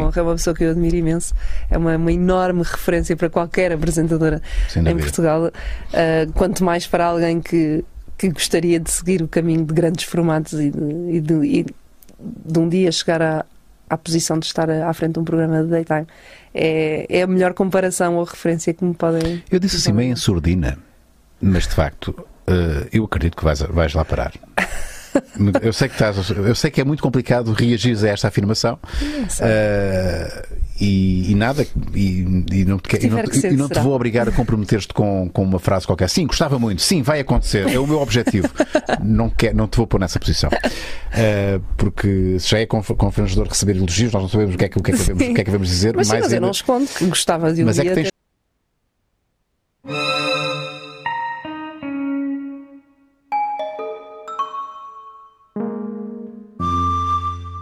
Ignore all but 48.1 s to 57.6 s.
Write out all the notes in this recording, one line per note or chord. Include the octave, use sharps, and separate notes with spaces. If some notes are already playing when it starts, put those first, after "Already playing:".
D3 C5 D#6 E6
A#5
D#4
C#4
G#5
D#5
A4
E6
C#6
G#3 A#3
F2 D6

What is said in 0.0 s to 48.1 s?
honra. É uma pessoa que eu admiro imenso. É uma, uma enorme referência para qualquer apresentadora Sem em dúvida. Portugal. Ah, quanto mais para alguém que, que gostaria de seguir o caminho de grandes formatos e de, e de- e de um dia chegar à, à posição de estar à frente de um programa de daytime. É, é a melhor comparação ou referência que me podem. Eu disse assim meio em surdina, mas de facto eh, eu acredito que vais, vais lá parar. Eu sei que estás, eu sei que é muito complicado reagir a esta afirmação. Eh, e, e nada, e, e não te, e não, ser, não te vou obrigar a comprometer-te com, com uma frase qualquer. Sim, gostava muito, sim, vai acontecer, é o meu objetivo. não, quer, não te vou pôr nessa posição. Uh, porque se já é conf- confrangedor receber elogios, nós não sabemos o que é que, o que, é que, devemos, o que, é que devemos dizer. Mas sim, mas eu ainda- não escondo que gostava de um mas é que tens